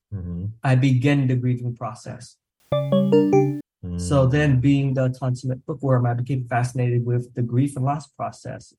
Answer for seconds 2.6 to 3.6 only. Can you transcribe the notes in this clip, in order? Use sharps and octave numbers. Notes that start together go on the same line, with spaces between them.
C#3 D5
G3 C#5
D4 A#4
C#3 G4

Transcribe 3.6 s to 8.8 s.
Mm-hmm. So mm. then, being the consummate bookworm, I became fascinated with the grief and loss process.